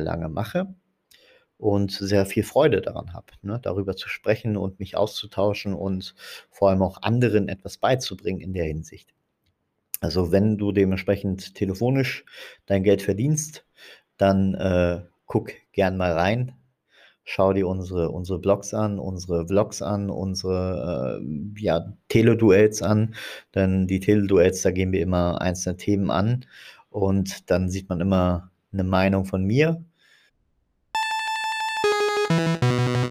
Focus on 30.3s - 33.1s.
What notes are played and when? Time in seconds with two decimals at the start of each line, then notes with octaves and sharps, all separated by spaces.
30.95 A5
31.84 G#4
32.30 E3
32.62 B2